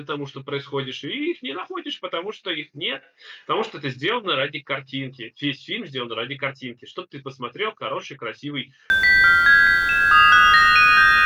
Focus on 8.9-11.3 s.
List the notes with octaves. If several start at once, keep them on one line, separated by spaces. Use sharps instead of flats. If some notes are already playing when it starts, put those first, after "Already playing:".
Already playing: G6
B6
F6
G#6
B6
E7
D#6
F#6
A#6
D#7
G6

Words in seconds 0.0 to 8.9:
тому, что происходит, и их не находишь, потому что их нет, потому что это сделано ради картинки. Весь фильм сделан ради картинки, чтобы ты посмотрел хороший, красивый,